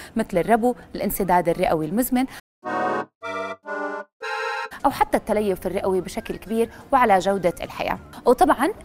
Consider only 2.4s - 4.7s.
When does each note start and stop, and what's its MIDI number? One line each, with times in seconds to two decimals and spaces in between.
2.65 3.01 45
2.65 3.01 50
2.65 3.01 56
2.65 3.01 59
2.65 3.01 63
2.65 3.01 66
3.23 3.52 43
3.23 3.52 70
3.23 3.52 76
3.23 3.52 86
3.65 4.00 55
3.65 4.00 56
3.65 4.00 62
4.23 4.65 69
4.23 4.65 70
4.23 4.65 72
4.23 4.65 80
4.23 4.65 82
4.23 4.65 88